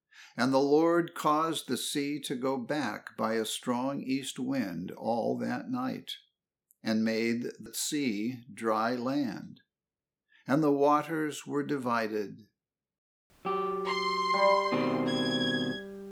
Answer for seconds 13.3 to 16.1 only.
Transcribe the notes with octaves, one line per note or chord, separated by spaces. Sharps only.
F#3 G4
C6
G3
B2 D#3 C4
G#6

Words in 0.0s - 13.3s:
And the Lord caused the sea to go back by a strong east wind all that night, and made the sea dry land. And the waters were divided,